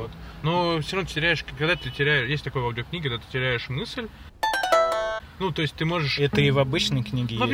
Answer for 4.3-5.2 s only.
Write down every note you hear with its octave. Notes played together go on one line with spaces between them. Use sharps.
A5
G5
F#5
B2 E5
A3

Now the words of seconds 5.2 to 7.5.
ну, то есть ты можешь... Это и в обычной книге в есть.